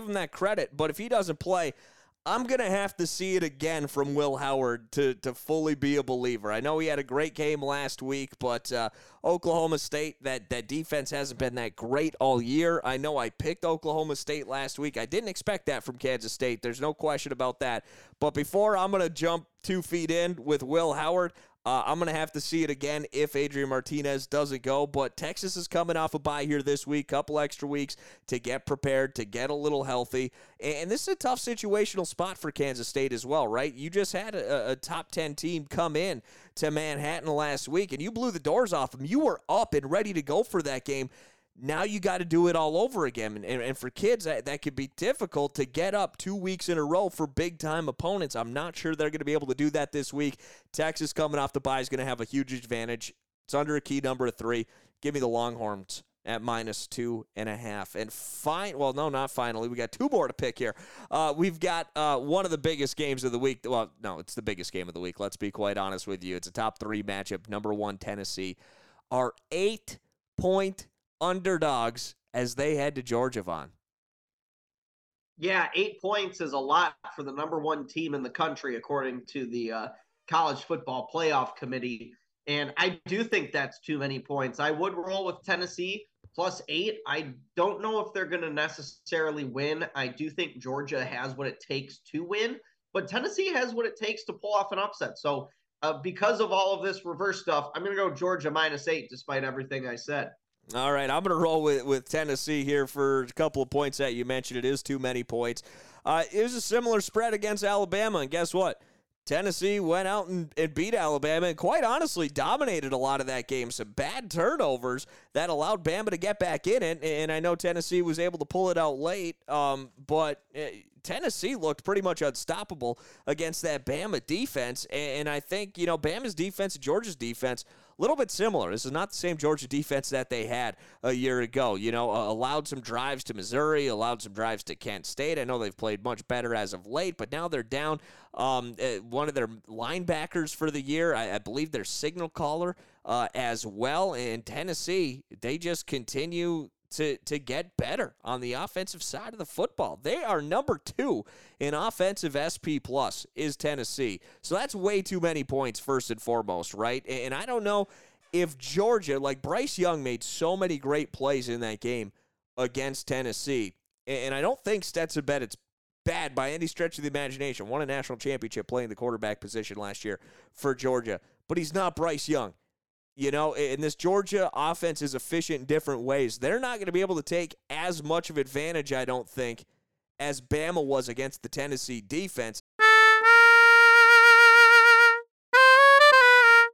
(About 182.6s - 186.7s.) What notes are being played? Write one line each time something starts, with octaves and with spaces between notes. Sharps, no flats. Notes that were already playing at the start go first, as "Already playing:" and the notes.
A4
A#4
B4
C5
C#5
D5
C5
B4
A#4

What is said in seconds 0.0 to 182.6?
him that credit. But if he doesn't play, I'm going to have to see it again from Will Howard to, to fully be a believer. I know he had a great game last week, but uh, Oklahoma State, that, that defense hasn't been that great all year. I know I picked Oklahoma State last week. I didn't expect that from Kansas State. There's no question about that. But before I'm going to jump two feet in with Will Howard, uh, I'm going to have to see it again if Adrian Martinez doesn't go. But Texas is coming off a bye here this week, couple extra weeks to get prepared, to get a little healthy. And this is a tough situational spot for Kansas State as well, right? You just had a, a top 10 team come in to Manhattan last week, and you blew the doors off them. You were up and ready to go for that game now you got to do it all over again. And, and for kids, that, that could be difficult to get up two weeks in a row for big time opponents. I'm not sure they're going to be able to do that this week. Texas coming off the bye is going to have a huge advantage. It's under a key number of three. Give me the Longhorns at minus two and a half. And fine, well, no, not finally. We got two more to pick here. Uh, we've got uh, one of the biggest games of the week. Well, no, it's the biggest game of the week. Let's be quite honest with you. It's a top three matchup. Number one, Tennessee. Our eight point underdogs as they head to Georgia, Vaughn. Yeah, eight points is a lot for the number one team in the country, according to the uh, College Football Playoff Committee. And I do think that's too many points. I would roll with Tennessee plus eight. I don't know if they're going to necessarily win. I do think Georgia has what it takes to win, but Tennessee has what it takes to pull off an upset. So, uh, because of all of this reverse stuff, I'm going to go Georgia minus eight, despite everything I said. All right, I'm going to roll with, with Tennessee here for a couple of points that you mentioned. It is too many points. Uh, it was a similar spread against Alabama, and guess what? Tennessee went out and, and, beat Alabama and quite honestly dominated a lot of that game. Some bad turnovers that allowed Bama to get back in it. And I know Tennessee was able to pull it out late, um, but uh, Tennessee looked pretty much unstoppable against that Bama defense. And I think, you know, Bama's defense Georgia's defense, a little bit similar. This is not the same Georgia defense that they had a year ago. You know, uh, allowed some drives to Missouri, allowed some drives to Kent State. I know they've played much better as of late, but now they're down um, uh, one of their linebackers for the year. I, I believe their signal caller uh, as well. And Tennessee, they just continue to, to get better on the offensive side of the football. They are number two in offensive SP plus is Tennessee. So that's way too many points first and foremost, right? And I don't know if Georgia, like Bryce Young, made so many great plays in that game against Tennessee, and I don't think Stetson Bennett's bad by any stretch of the imagination. Won a national championship playing the quarterback position last year for Georgia, but he's not Bryce Young. You know, and this Georgia offense is efficient in different ways. They're not going to be able to take as much of advantage, I don't think, as Bama was against the Tennessee defense.